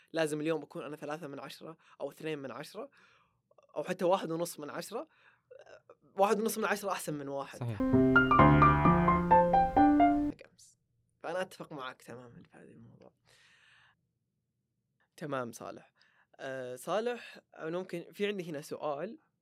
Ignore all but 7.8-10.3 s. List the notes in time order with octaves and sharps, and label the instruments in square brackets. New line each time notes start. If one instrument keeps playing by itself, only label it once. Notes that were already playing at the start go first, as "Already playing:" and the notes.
Already playing: [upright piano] C4
C3
[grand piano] F6
D6
[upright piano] D2 [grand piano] C6
[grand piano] D6
[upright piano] F3 [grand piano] D6
[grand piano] C6
[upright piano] C5 [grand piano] A5
[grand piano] G5
[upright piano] D4 [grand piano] G5
[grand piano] F5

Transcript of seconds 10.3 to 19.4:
حق أمس. فأنا أتفق معك تماما في هذا الموضوع. تمام صالح. أه صالح أنا ممكن في عندي هنا سؤال